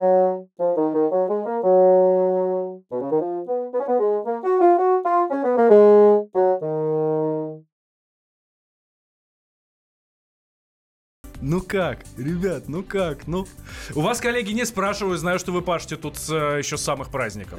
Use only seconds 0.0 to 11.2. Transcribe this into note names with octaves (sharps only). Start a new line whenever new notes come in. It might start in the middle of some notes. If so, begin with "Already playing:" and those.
Already playing: F#3
F3
D#3
D#3
F#3
G#3
A#3
F#3
B2
C#3
D#3
F3
B3
B3
C#4
B3
G#3
A#3
F#4
F4
F#4
F4
C#4
B3
A#3
G#3
F#3
D#3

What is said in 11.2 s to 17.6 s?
Ну как, ребят, ну как, ну... У вас, коллеги, не спрашиваю, знаю, что вы пашете тут с, э, еще с самых праздников.